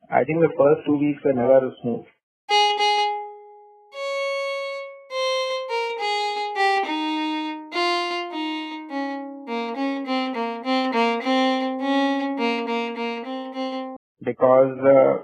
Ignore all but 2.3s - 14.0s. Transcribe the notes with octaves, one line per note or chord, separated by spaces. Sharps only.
G#4
G#4
C#5
C5
A#4
G#4
G4
D#4
F4
D#4
C#4
A#3
C#4
C4
A#3
C4
A#3
C4
C#4
A#3
A#3
A#3
C4
C4